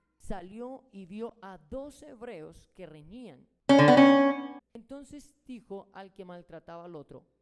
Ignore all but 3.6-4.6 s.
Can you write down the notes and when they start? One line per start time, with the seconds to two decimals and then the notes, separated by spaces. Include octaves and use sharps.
3.69 C#4
3.79 D3
3.88 B3
3.97 C#4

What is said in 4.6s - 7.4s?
Entonces dijo al que maltrataba al otro,